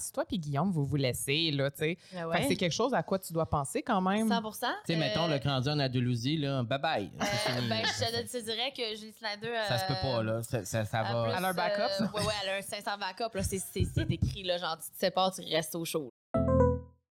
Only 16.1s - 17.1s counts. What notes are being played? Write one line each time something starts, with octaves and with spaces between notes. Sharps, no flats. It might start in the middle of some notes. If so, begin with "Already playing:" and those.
E2 B2 A3 C4 E5
C5
B4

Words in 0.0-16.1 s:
Si toi puis Guillaume, vous vous laissez, là, tu sais. Ah Fait que ouais. c'est quelque chose à quoi tu dois penser quand même. 100% Tu sais, mettons, le candidat en Andalousie, là, bye-bye. Euh, ben, je te, te dirais que Julie Snyder. ça se peut pas, euh, là. Ça, ça, va. plus, Elle a un backup, euh, ça? ouais, elle a un 500 backup. Là, c'est, c'est, c'est écrit, là, genre, tu te sépares, tu restes au show.